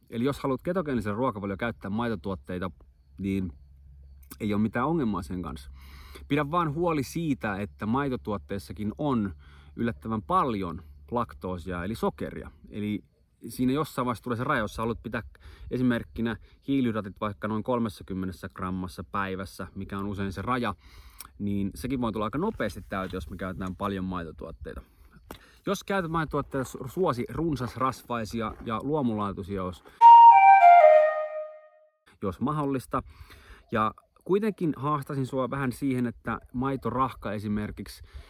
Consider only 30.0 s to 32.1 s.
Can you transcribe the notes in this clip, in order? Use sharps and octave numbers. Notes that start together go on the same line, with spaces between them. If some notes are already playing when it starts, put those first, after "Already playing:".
A#5
G5
F5
D#5